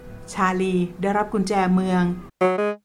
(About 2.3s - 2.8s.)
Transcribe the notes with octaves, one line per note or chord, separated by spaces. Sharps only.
F#3
G#3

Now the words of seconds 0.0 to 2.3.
ชาลีได้รับกุญแจเมือง